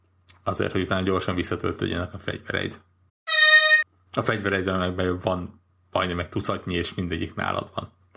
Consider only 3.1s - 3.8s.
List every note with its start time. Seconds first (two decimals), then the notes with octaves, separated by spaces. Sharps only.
3.28 D#5